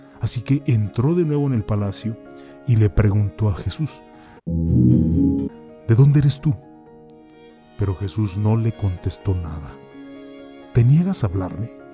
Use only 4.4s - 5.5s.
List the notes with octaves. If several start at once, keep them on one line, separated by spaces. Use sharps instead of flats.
E2
B2 F#3 A#3 D#4
E2
C#3 G#3 C#4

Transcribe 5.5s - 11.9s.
¿de dónde eres tú? Pero Jesús no le contestó nada. ¿Te niegas a hablarme?